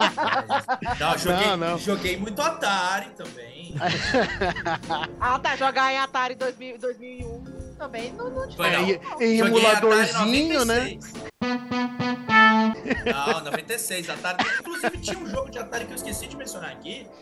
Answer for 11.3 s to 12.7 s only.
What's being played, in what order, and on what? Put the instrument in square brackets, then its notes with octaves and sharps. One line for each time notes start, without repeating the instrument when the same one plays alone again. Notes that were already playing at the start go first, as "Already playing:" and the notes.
[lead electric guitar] B3
B3
B3
[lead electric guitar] A3 [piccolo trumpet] A4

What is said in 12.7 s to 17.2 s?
Não, 96. Atari. Inclusive tinha um jogo de Atari que eu esqueci de mencionar aqui,